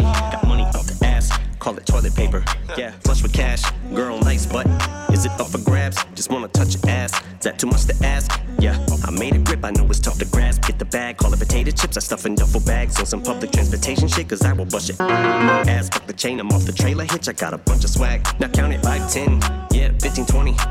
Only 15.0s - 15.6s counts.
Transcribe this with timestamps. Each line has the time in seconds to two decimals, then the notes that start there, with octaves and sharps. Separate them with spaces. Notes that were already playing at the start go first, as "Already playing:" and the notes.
Already playing: F#3
15.09 A#2
15.24 A#2
15.40 A#3
15.48 C5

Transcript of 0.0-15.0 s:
Got money up the ass, call it toilet paper. Yeah, flush with cash, girl nice, but is it up for grabs? Just wanna touch your ass. Is that too much to ask? Yeah, I made a grip, I know it's tough to grasp. Get the bag, call it potato chips. I stuff in duffel bags on some public transportation shit, cause I will bust your